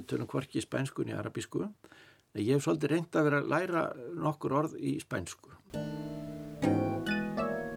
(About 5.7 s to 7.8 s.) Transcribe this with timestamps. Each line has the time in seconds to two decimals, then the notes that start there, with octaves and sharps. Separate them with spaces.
5.74 D#3 A3 D4
6.62 D2 G#2 E3 B3 C#4 D#4 F#4 G5
7.06 G#3 F#6 A6 D#7
7.37 A#3 C#5 D5 E5 E6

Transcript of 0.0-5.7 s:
við tölum hvorki spænsku niður arabísku. Ég hef svolítið reynd að vera að læra nokkur orð í spænsku.